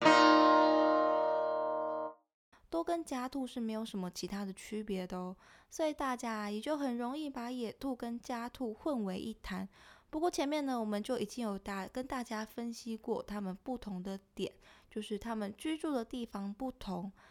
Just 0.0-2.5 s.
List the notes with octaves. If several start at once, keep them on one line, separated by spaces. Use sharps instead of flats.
A#2 D#4